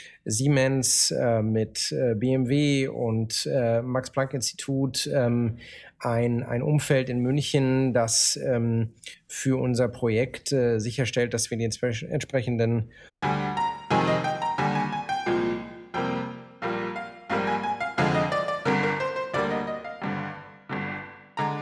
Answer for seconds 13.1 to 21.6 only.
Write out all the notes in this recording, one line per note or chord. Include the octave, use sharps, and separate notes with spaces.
D2 D3 G3 G#5
A#5
F2 C3 D#3 G#3 G#5
D#5
G5
A#5
D#2 D3 G3 G#5
G#5
G#5
G5
C2 A#2 F3 G#3
F2 C3 G3 A#3 G5
A#1 A#2 G3 A#3 F5
F5
A#1 G#2 G3 A#3 F5
G#5
G#5
F5
F1 F2 D3 G#3 F5
D#5
D5
D5
G1 G2 D3 A#4
A#4
C5
C5
D2 D3 G3 A#3 D5
D#5
D#5
F5
G#1 G2 D3
G1 G2 D3
D3 G#3 A#5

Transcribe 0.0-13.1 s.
Siemens, äh, mit äh, BMW und äh, Max-Planck-Institut ähm, ein, ein Umfeld in München, das ähm, für unser Projekt äh, sicherstellt, dass wir die entsprechenden